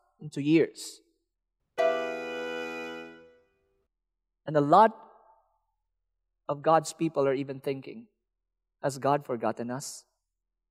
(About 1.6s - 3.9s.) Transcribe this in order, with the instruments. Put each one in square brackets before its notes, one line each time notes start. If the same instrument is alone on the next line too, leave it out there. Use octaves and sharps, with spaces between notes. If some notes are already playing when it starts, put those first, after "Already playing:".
[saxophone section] E2 B4 [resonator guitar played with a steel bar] G4 E5 F5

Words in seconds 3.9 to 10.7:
And a lot of God's people are even thinking, has God forgotten us?